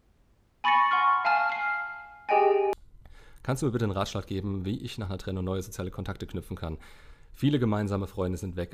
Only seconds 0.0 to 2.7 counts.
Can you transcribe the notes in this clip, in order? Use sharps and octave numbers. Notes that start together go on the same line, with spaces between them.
G#5 B5 C#6 A6 A#6 C#7
F#5 C6 C#6 F6
F5 G#5 A5 F6
F6 C7
G4 G#4 D#5 G5 G#5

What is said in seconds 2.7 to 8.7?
Kannst du mir bitte einen Ratschlag geben, wie ich nach einer Trennung neue soziale Kontakte knüpfen kann? Viele gemeinsame Freunde sind weg.